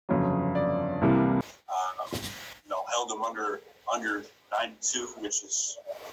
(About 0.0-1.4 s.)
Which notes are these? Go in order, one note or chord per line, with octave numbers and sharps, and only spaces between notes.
G1 F2 C#3 F#3
D5
C2 C3 E3 G3 A#3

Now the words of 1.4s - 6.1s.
Uh, you know held them under under 92, which is